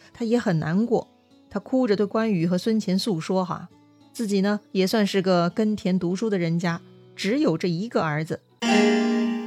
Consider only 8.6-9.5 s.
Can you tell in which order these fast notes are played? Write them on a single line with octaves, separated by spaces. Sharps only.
A#3 E4 G4 G#3 D4